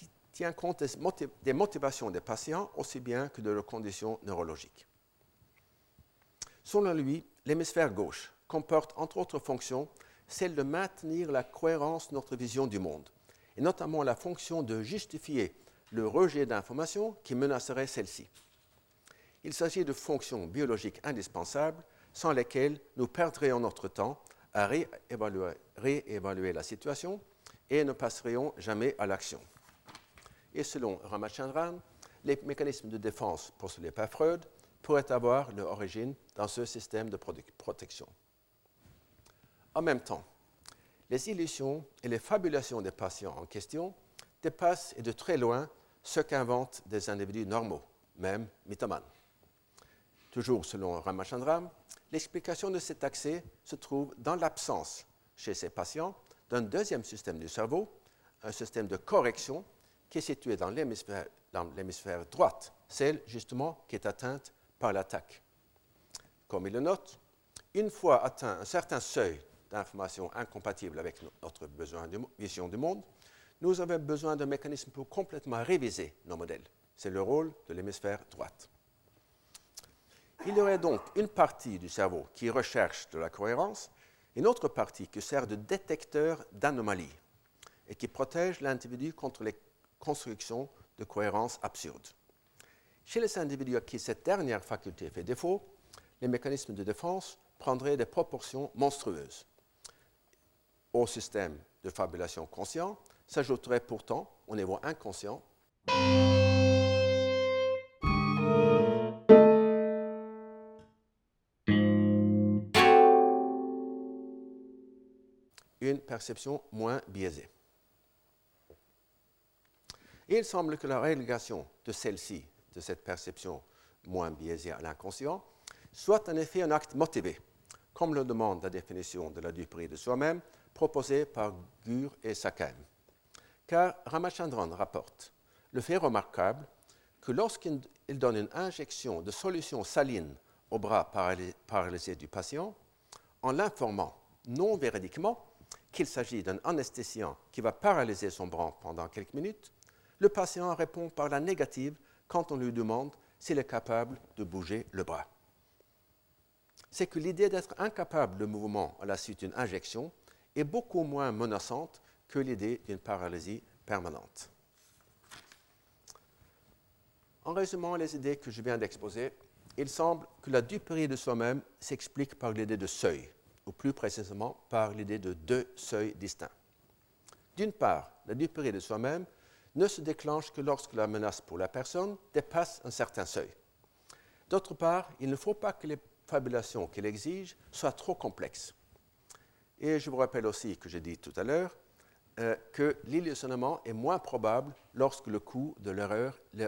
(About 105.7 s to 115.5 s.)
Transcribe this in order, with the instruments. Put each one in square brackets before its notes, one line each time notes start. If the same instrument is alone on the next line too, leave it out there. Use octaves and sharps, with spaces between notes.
[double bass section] G2 C4 [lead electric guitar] C5 B5
[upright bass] G#2 G#3 [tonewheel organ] D3 D#6 [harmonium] G4 [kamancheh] C#6
[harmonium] A#2 A3 [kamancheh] A#4
[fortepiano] A3 D#5
[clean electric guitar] G#2 F3
[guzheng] A3 C4 F#4 G4 C#5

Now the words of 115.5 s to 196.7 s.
une perception moins biaisée. il semble que la rélégation de celle-ci, de cette perception moins biaisée à l'inconscient, soit en effet un acte motivé, comme le demande la définition de la duperie de soi-même proposée par Gur et Sakem. Car Ramachandran rapporte le fait remarquable que lorsqu'il donne une injection de solution saline au bras paralysé du patient, en l'informant non véridiquement qu'il s'agit d'un anesthésiant qui va paralyser son bras pendant quelques minutes, le patient répond par la négative quand on lui demande s'il est capable de bouger le bras. C'est que l'idée d'être incapable de mouvement à la suite d'une injection est beaucoup moins menaçante que l'idée d'une paralysie permanente. En résumant les idées que je viens d'exposer, il semble que la duperie de soi-même s'explique par l'idée de seuil, ou plus précisément par l'idée de deux seuils distincts. D'une part, la duperie de soi-même ne se déclenche que lorsque la menace pour la personne dépasse un certain seuil. D'autre part, il ne faut pas que les fabulations qu'elle exige soient trop complexes. Et je vous rappelle aussi que j'ai dit tout à l'heure euh, que l'illusionnement est moins probable lorsque le coût de l'erreur